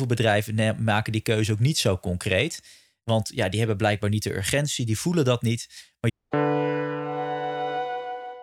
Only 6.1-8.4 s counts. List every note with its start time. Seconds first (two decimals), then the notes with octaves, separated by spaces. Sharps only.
6.33 D3 B4
7.02 B4 F#5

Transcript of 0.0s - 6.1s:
veel bedrijven maken die keuze ook niet zo concreet. Want ja, die hebben blijkbaar niet de urgentie, die voelen dat niet. Maar